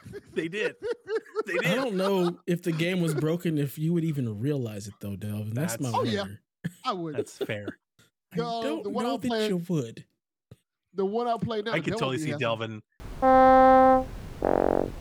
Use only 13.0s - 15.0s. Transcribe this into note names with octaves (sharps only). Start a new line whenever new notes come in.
C4
F#1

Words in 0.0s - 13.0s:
They did. They I don't know if the game was broken, if you would even realize it though, Delvin. That's, That's- my Oh, yeah. wonder. I would. That's fair. I No, don't the one know I'm that playing- you would. the one I played now. I could totally see has- Delvin.